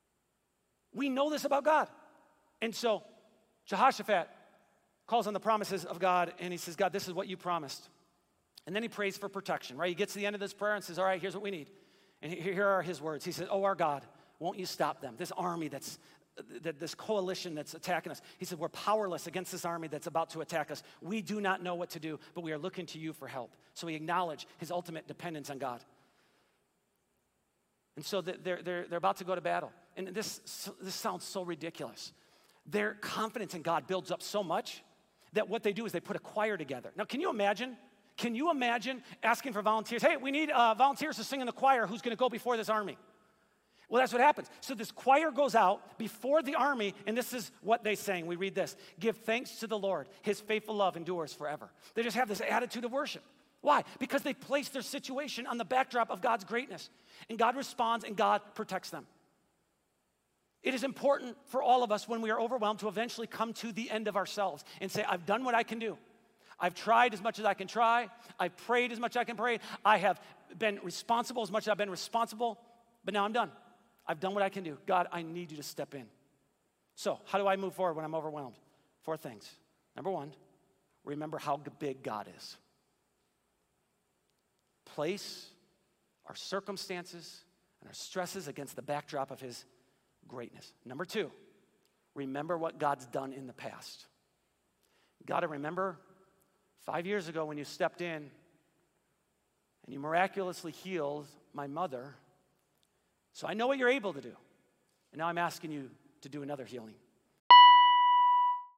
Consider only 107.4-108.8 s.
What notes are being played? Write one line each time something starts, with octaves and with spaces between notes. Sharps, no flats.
B5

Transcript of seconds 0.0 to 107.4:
We know this about God. And so, Jehoshaphat calls on the promises of God and he says, God, this is what you promised. And then he prays for protection, right? He gets to the end of this prayer and says, All right, here's what we need. And here are his words. He says, Oh, our God, won't you stop them? This army that's, this coalition that's attacking us. He said, We're powerless against this army that's about to attack us. We do not know what to do, but we are looking to you for help. So we acknowledge his ultimate dependence on God. And so they're, they're, they're about to go to battle. And this, this sounds so ridiculous. Their confidence in God builds up so much that what they do is they put a choir together. Now, can you imagine? Can you imagine asking for volunteers? Hey, we need uh, volunteers to sing in the choir. Who's going to go before this army? Well, that's what happens. So this choir goes out before the army, and this is what they sang. We read this Give thanks to the Lord, his faithful love endures forever. They just have this attitude of worship. Why? Because they place their situation on the backdrop of God's greatness, and God responds and God protects them. It is important for all of us when we are overwhelmed to eventually come to the end of ourselves and say, I've done what I can do. I've tried as much as I can try. I've prayed as much as I can pray. I have been responsible as much as I've been responsible, but now I'm done. I've done what I can do. God, I need you to step in. So, how do I move forward when I'm overwhelmed? Four things. Number one, remember how big God is. Place our circumstances and our stresses against the backdrop of His greatness. Number two, remember what God's done in the past. Got to remember five years ago when you stepped in and you miraculously healed my mother. So I know what you're able to do. And now I'm asking you to do another healing.